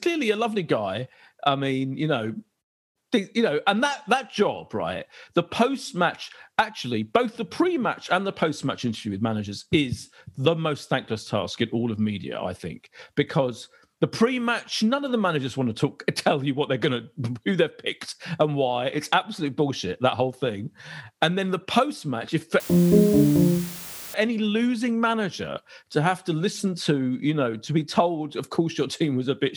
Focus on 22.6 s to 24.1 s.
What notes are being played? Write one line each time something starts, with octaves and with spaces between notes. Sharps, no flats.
F3
G#3
D3
F3